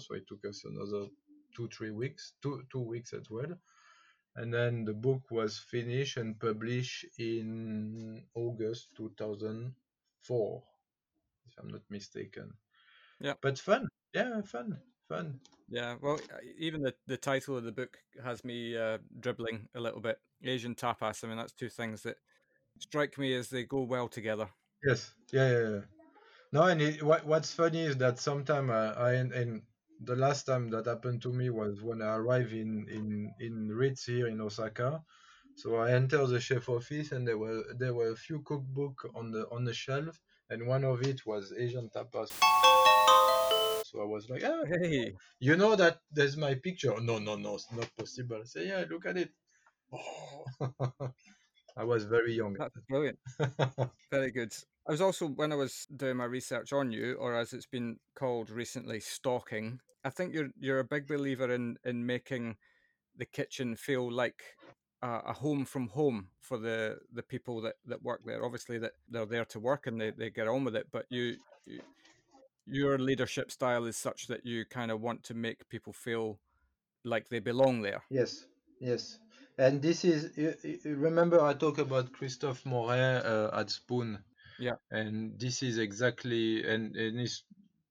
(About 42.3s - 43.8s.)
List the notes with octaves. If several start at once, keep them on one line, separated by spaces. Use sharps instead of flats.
F#5 A5 C#6
C5 A5 C#6
D#5 A5 C#6
C5 C6 D#6
E5
A4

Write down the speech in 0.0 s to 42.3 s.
So it took us another two three weeks two two weeks as well. And then the book was finished and published in august 2004 if i'm not mistaken. Yeah. but fun. Yeah fun fun Yeah, well, uh, even the, the title of the book has me uh, dribbling a little bit. Asian tapas. I mean, that's two things that strike me as they go well together. Yes, yeah, yeah, yeah. No, and it, what, what's funny is that sometime I, I and the last time that happened to me was when I arrived in in in Ritz here in Osaka. So I entered the chef office and there were there were a few cookbook on the on the shelf and one of it was Asian tapas.